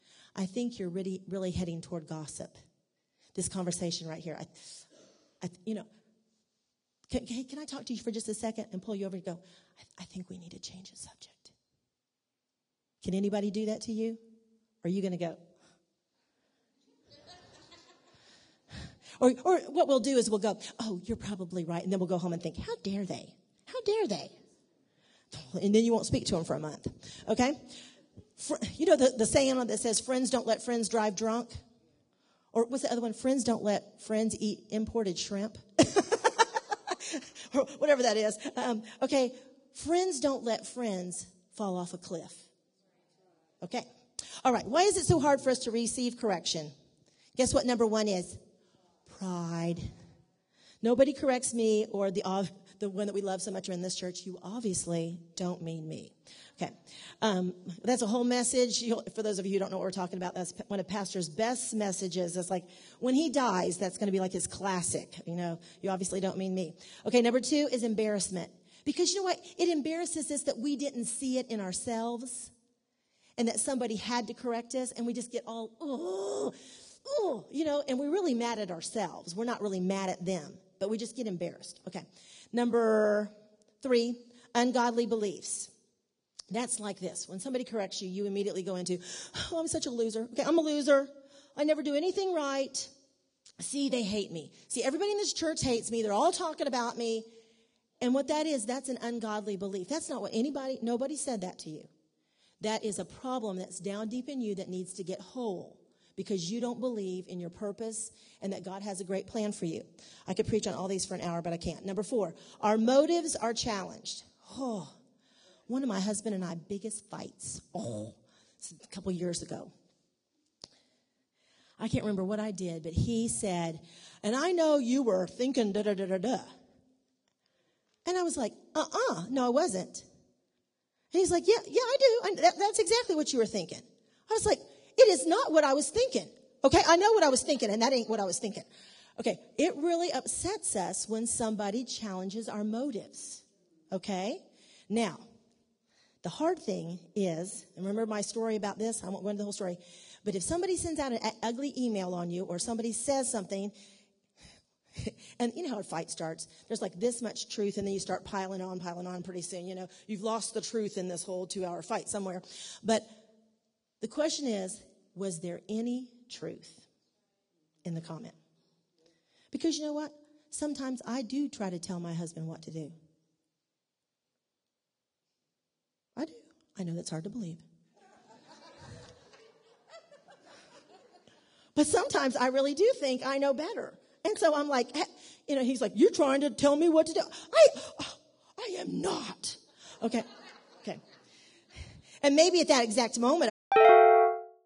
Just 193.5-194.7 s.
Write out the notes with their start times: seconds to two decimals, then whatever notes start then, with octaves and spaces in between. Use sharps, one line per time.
193.72 G5
193.76 A4
193.80 E5
193.85 F5
193.89 F#4